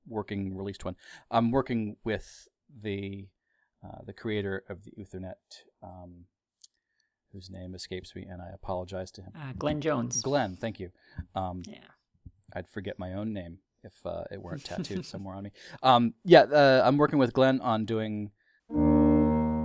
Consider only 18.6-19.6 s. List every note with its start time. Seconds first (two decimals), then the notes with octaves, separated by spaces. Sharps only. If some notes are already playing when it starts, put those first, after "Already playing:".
18.73 D#2 A#3 D4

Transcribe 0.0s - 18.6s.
working released one. I'm working with the uh, the creator of the Uthernet, um, whose name escapes me, and I apologize to him. Uh, Glenn Jones. Glenn, thank you. Um, Yeah. I'd forget my own name if uh, it weren't tattooed somewhere on me. Um, yeah, uh, I'm working with Glenn on doing